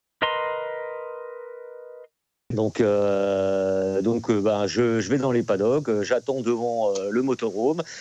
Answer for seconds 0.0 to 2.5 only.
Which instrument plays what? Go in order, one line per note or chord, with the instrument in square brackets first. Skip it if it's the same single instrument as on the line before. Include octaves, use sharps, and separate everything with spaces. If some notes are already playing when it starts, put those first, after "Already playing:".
[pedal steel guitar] A#4 B4 D#5 A#5 C6